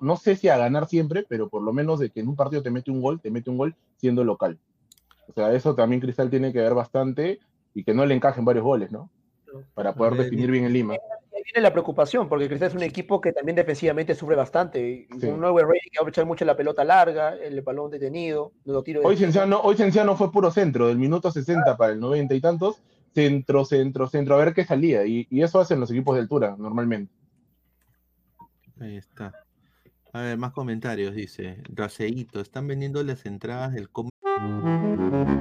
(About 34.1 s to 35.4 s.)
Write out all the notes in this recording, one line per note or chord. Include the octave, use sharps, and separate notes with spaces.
G4
G#2
E3
G#3
F#2
C#3
C#2